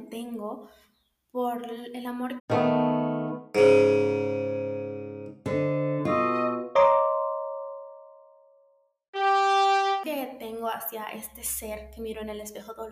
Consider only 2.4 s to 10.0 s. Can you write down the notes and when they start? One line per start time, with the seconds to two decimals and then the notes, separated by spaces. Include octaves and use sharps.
2.50 D#3 A3 B3
3.55 G#2 C#3
5.46 D3 C5 D#5
6.05 B2 F4 D#5 C#6 E6
6.75 C#5 D#5 A#5 C6 D6
9.15 G4